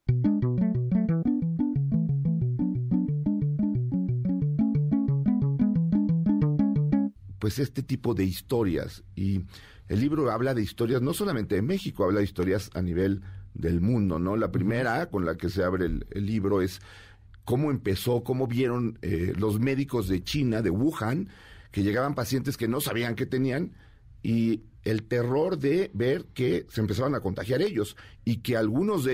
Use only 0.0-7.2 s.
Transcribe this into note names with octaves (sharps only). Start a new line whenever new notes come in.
B2
G#3 D4
B2
F#3 A3
B2
F#3 A3
E3
B3 D4
E3
B3 D4
C#3
E3 A3
C#3
E3 A3
B2
F#3 B3 D4
B2
F#3 B3 D4
D3
G#3 D4
D3
G#3 D4
B2
F#3 C#4
B2
F#3 C#4
D3
A3 C#4
D3
A3 C#4
C#3
G#3 B3
C#3
G#3 B3
E3
G#3 D4
E3
G#3 D4
D3
G#3 C#4
D3
G#3 C#4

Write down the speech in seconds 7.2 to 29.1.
pues este tipo de historias. Y el libro habla de historias no solamente de México, habla de historias a nivel del mundo, ¿no? La primera con la que se abre el, libro es cómo empezó, cómo vieron eh, los médicos de China, de Wuhan, que llegaban pacientes que no sabían que tenían y el terror de ver que se empezaban a contagiar ellos y que algunos de